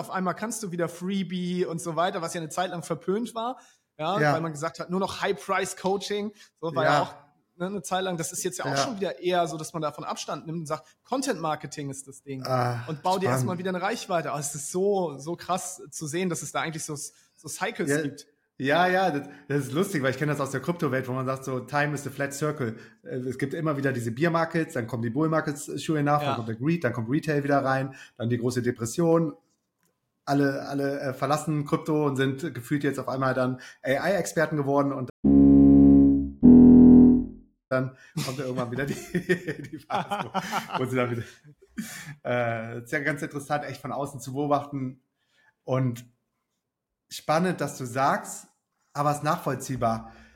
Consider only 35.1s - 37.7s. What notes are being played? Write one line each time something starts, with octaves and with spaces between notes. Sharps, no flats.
C#2
E1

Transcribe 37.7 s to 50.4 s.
dann kommt irgendwann wieder die, die Phase, wo, sie dann wieder. Äh, ist ja ganz interessant, echt von außen zu beobachten und spannend, dass du sagst, aber es ist nachvollziehbar